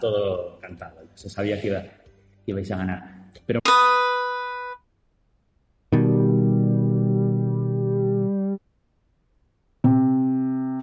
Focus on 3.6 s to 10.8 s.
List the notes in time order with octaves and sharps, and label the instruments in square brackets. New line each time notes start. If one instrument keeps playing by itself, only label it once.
[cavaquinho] B4 D#6
[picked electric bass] B2 D#3 [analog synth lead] G3
[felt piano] C3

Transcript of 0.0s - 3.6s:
todo cantado. Se sabía que, iba, que ibais a ganar. Pero